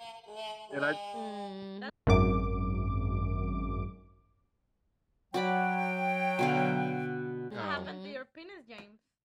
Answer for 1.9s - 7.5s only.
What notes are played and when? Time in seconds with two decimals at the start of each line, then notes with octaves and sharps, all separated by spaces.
2.07 G#1 F#2 D6
5.34 F#3 F#4 D5 G5 B5
6.39 B2 D3 F5